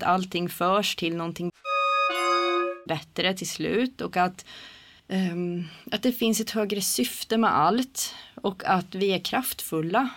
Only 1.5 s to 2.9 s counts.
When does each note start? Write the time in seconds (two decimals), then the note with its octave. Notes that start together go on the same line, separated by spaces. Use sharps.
1.66 C#5 D#6
2.09 F4 F#5 D#6